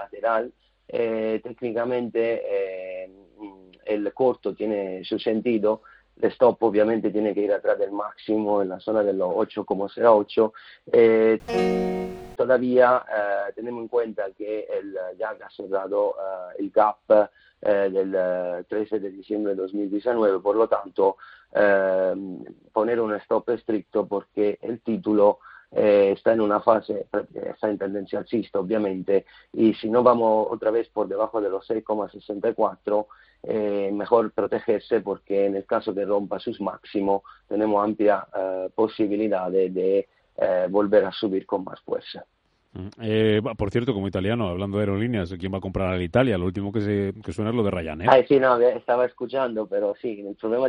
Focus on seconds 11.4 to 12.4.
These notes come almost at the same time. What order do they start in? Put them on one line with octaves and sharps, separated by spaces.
A#3 F#3 D#4